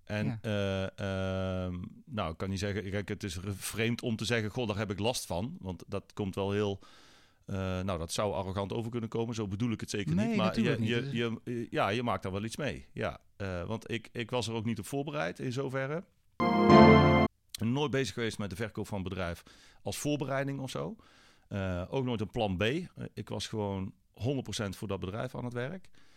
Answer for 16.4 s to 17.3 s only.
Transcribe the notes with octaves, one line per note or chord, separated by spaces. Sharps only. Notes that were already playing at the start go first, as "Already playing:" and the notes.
Already playing: G#2 F3 A#3 C6
F2 D3 F3 A3 C6